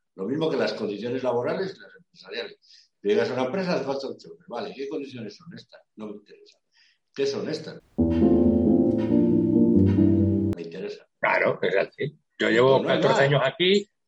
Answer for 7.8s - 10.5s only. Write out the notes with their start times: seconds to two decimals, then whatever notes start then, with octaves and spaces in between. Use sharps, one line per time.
7.98 E2
8.21 E3 A3 C4 F4
8.43 E2
8.65 E3 A3 C4 F4
8.86 A2
9.09 F3 A#3 D4
9.31 A2
9.52 F3 A#3 D4
9.74 G2
9.97 E3 G3 D4
10.18 G2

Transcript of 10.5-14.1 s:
Me interesa. Claro, es así. Yo llevo No hay 14 más. años aquí.